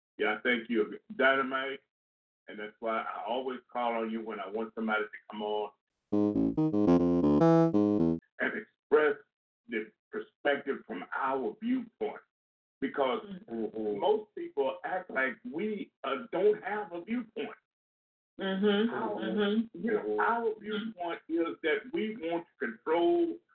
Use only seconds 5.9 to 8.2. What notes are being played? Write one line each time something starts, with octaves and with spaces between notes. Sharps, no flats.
G#2
A1
D#3
G#2
F2
F2
D2
E3
G#2
E2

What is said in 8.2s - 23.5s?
and express the perspective from our viewpoint. Because mm-hmm. most people act like we uh, don't have a viewpoint. Mm-hmm. Our, mm-hmm. You know, our viewpoint is that we want to control